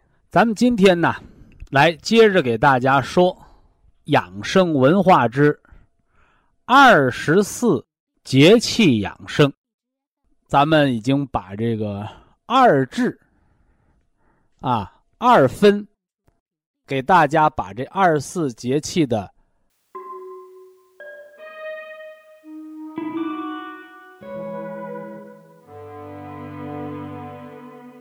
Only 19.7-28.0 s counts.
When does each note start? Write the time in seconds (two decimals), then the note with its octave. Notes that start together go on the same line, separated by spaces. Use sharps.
19.95 F#4
21.00 D5
21.39 D#5
22.44 D#4
22.98 E4
23.17 F#4 D6
24.21 G#3 B4 C#5
24.36 E3
25.65 G2 D3 B3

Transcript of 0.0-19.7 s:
咱们今天呢，来接着给大家说养生文化之二十四节气养生。咱们已经把这个二至啊二分，给大家把这二十四节气的